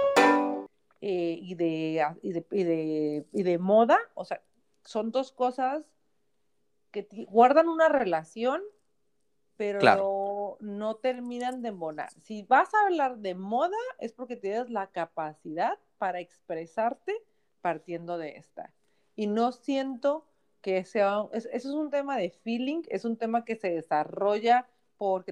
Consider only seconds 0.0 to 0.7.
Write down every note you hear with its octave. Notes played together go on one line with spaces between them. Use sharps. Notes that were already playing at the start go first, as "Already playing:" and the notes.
Already playing: C#5
G3 B3 D4